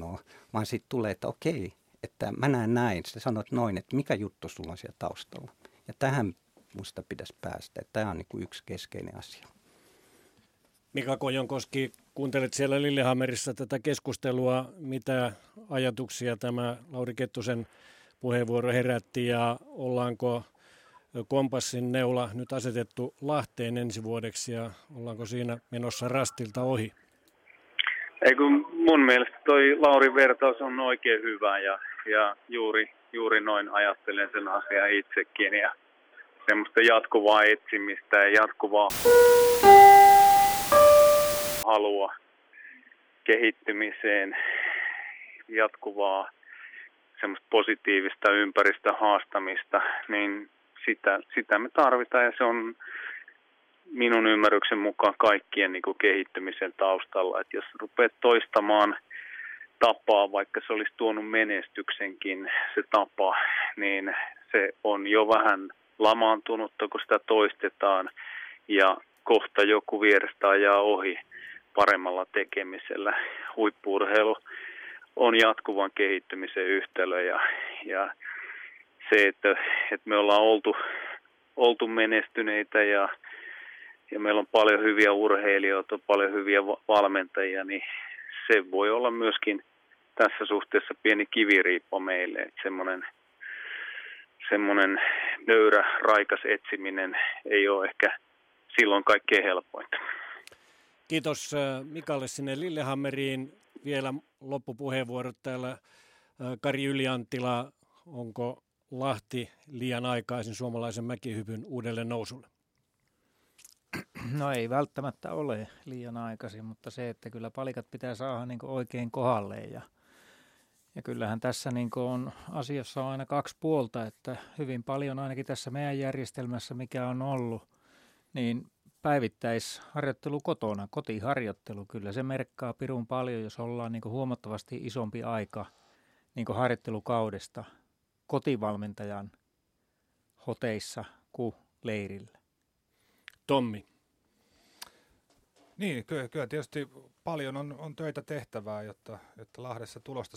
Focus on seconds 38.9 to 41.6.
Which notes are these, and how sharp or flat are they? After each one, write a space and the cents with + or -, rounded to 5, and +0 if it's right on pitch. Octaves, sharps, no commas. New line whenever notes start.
B4 -40
G4 +25
D5 +5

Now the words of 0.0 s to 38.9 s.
ole, vaan sitten tulee, että okei, että mä näen näin, sä sanot noin, että mikä juttu sulla on siellä taustalla. Ja tähän musta pitäisi päästä, että tämä on niin kuin yksi keskeinen asia. Mika Kojonkoski, kuuntelet siellä Lillehammerissa tätä keskustelua. Mitä ajatuksia tämä Lauri Kettusen puheenvuoro herätti ja ollaanko kompassin neula nyt asetettu Lahteen ensi vuodeksi ja ollaanko siinä menossa rastilta ohi? Ei kun mun mielestä toi Lauri vertaus on oikein hyvä ja, ja juuri, juuri noin ajattelen sen asian itsekin ja semmoista jatkuvaa etsimistä ja jatkuvaa